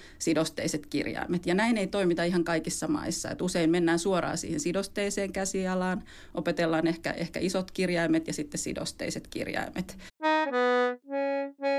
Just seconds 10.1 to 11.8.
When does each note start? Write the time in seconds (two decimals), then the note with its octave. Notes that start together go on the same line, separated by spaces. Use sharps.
10.22 D#4
10.46 C#4
10.51 B3
11.06 C#4
11.61 C#4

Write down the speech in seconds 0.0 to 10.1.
sidosteiset kirjaimet. Ja näin ei toimita ihan kaikissa maissa. Et usein mennään suoraan siihen sidosteiseen käsialaan, opetellaan ehkä, ehkä isot kirjaimet ja sitten sidosteiset kirjaimet.